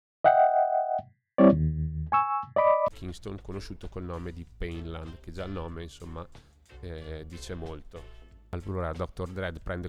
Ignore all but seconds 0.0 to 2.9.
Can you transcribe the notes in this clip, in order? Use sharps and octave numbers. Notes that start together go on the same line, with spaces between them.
D#5 E5 F#5 G5
G3 C4 E4 C#5 D5
D#2
G#5 C#6 E6
D5 D#5 B5 D6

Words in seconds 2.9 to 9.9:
Kingston conosciuto col nome di Painland, che già il nome insomma eh, dice molto. Allora Dr. Dredd prende